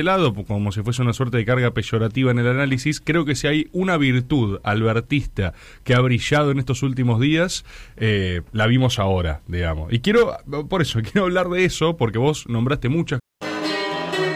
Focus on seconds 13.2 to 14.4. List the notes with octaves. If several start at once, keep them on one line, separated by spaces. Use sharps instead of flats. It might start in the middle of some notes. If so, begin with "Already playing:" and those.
G2 B3
G3 G#3 D#4
E2
D#2 D#4 F#4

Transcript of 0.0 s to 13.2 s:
lado, como si fuese una suerte de carga peyorativa en el análisis, creo que si hay una virtud albertista que ha brillado en estos últimos días, eh, la vimos ahora, digamos. Y quiero, por eso, quiero hablar de eso, porque vos nombraste muchas